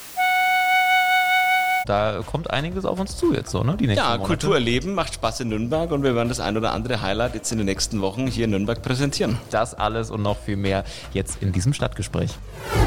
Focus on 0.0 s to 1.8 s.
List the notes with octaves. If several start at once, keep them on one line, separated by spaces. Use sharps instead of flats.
F#5